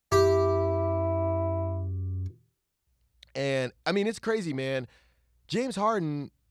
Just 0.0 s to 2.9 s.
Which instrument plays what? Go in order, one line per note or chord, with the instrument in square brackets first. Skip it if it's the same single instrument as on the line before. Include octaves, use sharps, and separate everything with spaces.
[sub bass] F#2 [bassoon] E4 [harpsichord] G4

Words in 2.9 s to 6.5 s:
And I mean, it's crazy, man. James Harden,